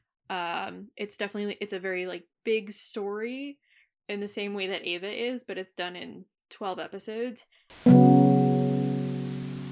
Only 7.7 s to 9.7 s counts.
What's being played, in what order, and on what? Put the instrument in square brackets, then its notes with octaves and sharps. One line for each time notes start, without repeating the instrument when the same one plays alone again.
[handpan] C#3 F#3 B3